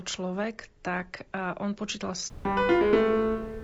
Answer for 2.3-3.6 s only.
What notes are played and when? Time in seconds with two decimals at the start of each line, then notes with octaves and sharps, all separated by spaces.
2.45 G3
2.57 B4
2.69 F4
2.81 G#3
2.93 A3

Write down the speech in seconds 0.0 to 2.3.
človek, tak on počítal s